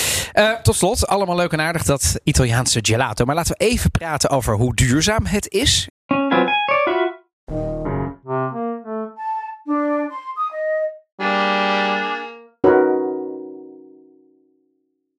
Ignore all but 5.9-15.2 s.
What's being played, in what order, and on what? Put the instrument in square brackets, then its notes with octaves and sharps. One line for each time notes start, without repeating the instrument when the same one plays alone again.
[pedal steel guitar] C#4
F#3 C4 F4 B4 G#5
G#5
C#5 D5
F4 F#4 E5 B5 C#6
[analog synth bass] D#1 [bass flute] D#3
[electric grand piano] F#2 C#3
[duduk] C3
A#3
A3
[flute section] A5
D4
C6
D#6
D#5
[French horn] G3 [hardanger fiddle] A#3 [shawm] D4 [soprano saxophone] G#4
[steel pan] C#4 D#4 F#4 A#4 B4 C#5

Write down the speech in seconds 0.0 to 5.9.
Eh, tot slot, allemaal leuk en aardig dat Italiaanse gelato. Maar laten we even praten over hoe duurzaam het is.